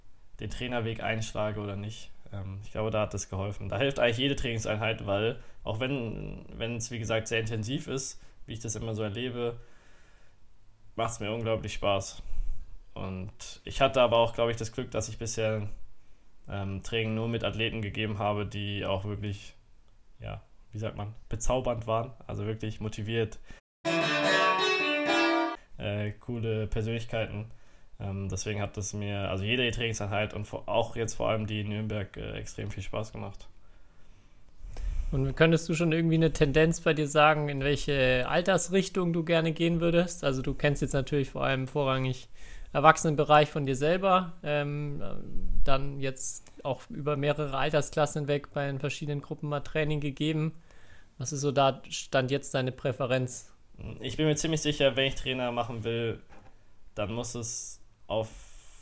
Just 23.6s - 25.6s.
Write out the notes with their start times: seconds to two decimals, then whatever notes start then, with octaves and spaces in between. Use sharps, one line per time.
23.85 E3 F#3 E4
24.01 D3 A3 D4
24.23 F#3 A3 B3
24.58 F#4 G#4
24.80 D4
25.06 A#3 E4 G4